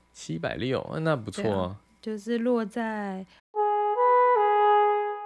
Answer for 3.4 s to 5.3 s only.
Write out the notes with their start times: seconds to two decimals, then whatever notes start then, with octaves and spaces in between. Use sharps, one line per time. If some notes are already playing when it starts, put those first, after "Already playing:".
3.56 G#4
3.96 B4
4.36 G#4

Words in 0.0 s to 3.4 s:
七百六，那不错啊。就是落在